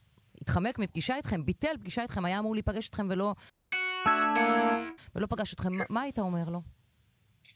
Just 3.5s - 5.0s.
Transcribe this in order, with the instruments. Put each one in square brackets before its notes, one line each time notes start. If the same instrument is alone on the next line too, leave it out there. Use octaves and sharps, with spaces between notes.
[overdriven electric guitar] F#4
[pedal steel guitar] A3 D4 E5 [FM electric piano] A5 E6 G#6
[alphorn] A#3 [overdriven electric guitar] E4 F#5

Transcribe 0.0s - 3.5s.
התחמק מפגישה איתכם, ביטל פגישה איתכם, היה אמור להיפגש איתכם ולא,